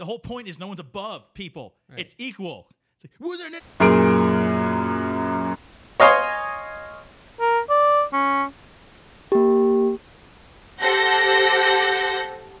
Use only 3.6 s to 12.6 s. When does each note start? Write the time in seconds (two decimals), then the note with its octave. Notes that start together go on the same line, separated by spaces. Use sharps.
3.80 F#2 A#2 G#4 A#4 A#5 D7
6.00 C#5 D#5 F5 G#5 C6
7.41 A#4
7.70 D5
8.13 C#4
9.32 A#3 G4
10.81 G4 A4 C5 F#5 G6 A#6